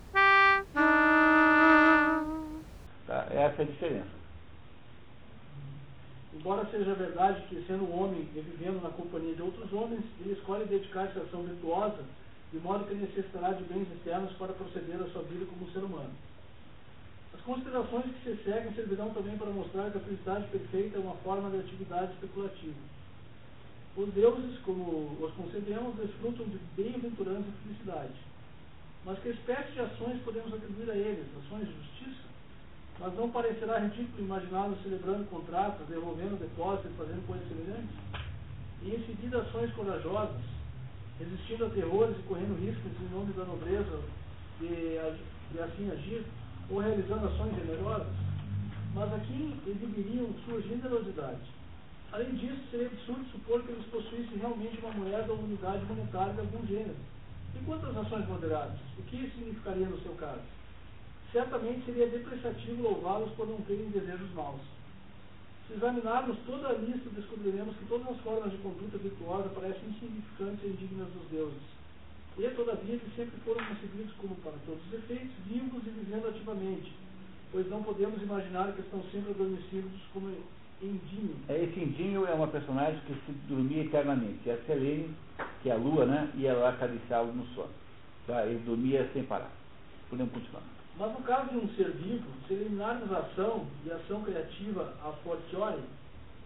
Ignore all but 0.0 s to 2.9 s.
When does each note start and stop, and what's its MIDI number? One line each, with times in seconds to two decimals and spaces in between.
0.16 0.57 67
0.76 2.32 62
0.76 2.56 63